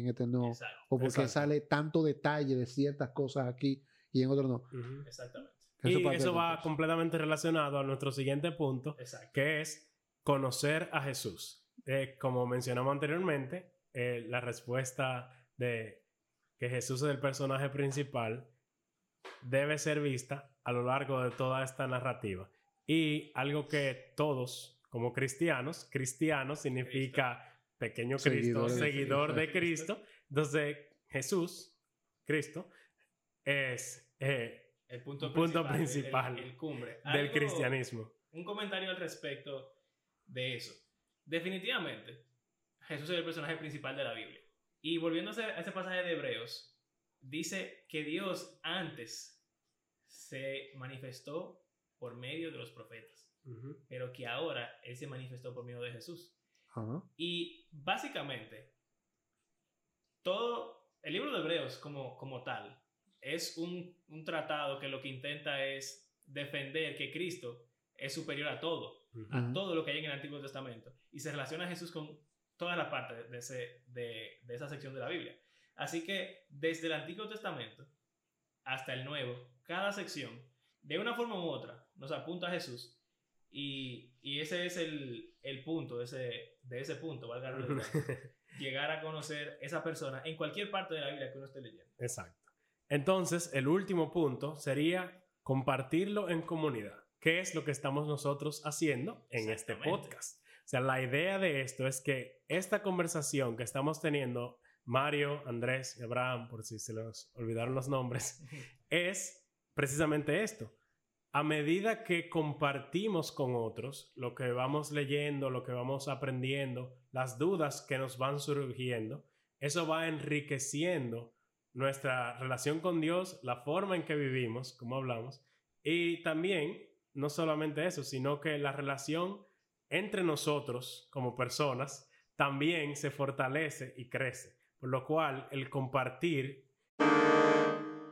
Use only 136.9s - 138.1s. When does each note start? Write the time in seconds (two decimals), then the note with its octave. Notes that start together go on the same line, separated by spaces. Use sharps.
136.99 D3 D#3 G#3 A#3 D4 D#4